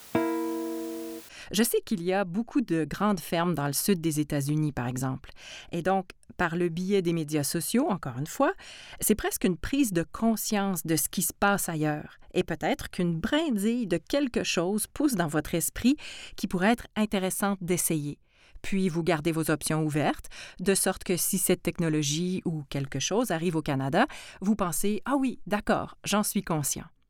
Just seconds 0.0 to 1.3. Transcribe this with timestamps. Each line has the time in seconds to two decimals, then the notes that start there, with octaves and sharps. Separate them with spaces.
0.15 A#3 E4